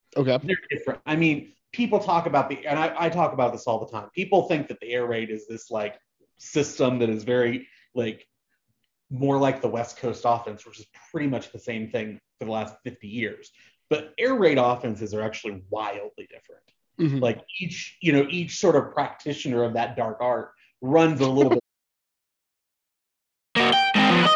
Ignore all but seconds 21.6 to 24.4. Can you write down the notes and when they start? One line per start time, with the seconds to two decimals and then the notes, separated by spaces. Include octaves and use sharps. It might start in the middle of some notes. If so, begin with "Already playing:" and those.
23.57 A#3 F#4
23.73 G5
23.96 G#2 C4
24.10 F3 B3
24.23 B4 D#5